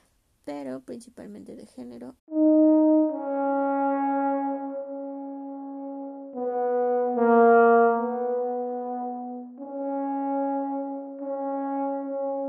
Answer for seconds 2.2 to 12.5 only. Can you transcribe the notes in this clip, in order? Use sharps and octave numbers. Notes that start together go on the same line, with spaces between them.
D#4
C#4
C#4
B3
A#3
B3
C#4
C#4
C#4